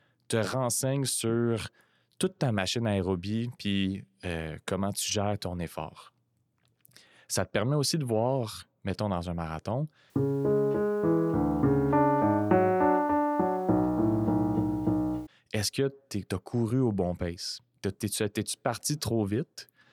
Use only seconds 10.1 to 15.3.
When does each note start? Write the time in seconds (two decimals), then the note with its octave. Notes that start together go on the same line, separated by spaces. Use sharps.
10.16 C#3
10.45 G#3
10.74 G#3
11.03 E3
11.33 D2
11.63 C#3
11.93 D4
12.22 G#2
12.51 F#3
12.80 D4
13.09 D4
13.39 F#3
13.69 B1
13.98 A2
14.28 B1
14.57 B1
14.87 B1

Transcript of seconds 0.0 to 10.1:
te renseigne sur toute ta machine aérobie puis euh, comment tu gères ton effort. Ça te permet aussi de voir, mettons dans un marathon,